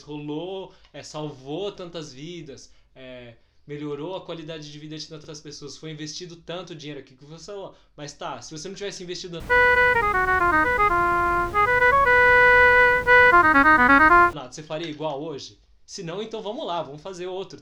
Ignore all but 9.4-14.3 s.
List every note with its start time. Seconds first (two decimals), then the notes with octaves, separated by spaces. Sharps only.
9.50 B4
9.76 B4
9.95 A#4
10.02 G#4
10.14 F#4
10.27 F#4
10.40 F4
10.52 D#4
10.65 B4
10.78 G#4
10.90 F4
11.55 G#4
11.67 B4
11.80 B4
11.92 C#5
12.06 B4
13.07 B4
13.33 F4
13.43 D#4
13.54 C#4
13.64 D#4
13.78 B3
13.89 C#4
13.99 D#4
14.10 F4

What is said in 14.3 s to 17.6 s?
nada, você faria igual hoje? Se não, então vamos lá, vamos fazer outro.